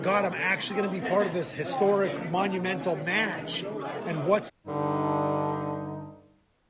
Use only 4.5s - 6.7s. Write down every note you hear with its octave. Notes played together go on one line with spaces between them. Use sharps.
G2 D3 D#4